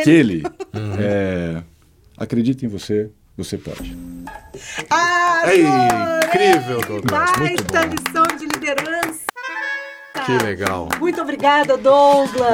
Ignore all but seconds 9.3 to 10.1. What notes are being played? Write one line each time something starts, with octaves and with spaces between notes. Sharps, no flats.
B4
C5
E4
A5
C#5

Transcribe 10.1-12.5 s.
Que legal. Muito obrigada, Douglas.